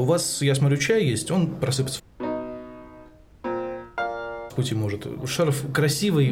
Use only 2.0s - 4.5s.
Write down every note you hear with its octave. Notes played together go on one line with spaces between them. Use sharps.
B2 D#4
A#2 C4
A#2 F5